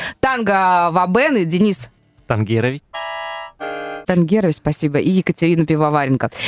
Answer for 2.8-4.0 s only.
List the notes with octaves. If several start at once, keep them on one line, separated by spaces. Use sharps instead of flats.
D5 E5 G#5 A#5 B5
D#3 D4 G#4 F5 G5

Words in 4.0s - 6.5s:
Тангерович, спасибо, и Екатерина Пивоваренко.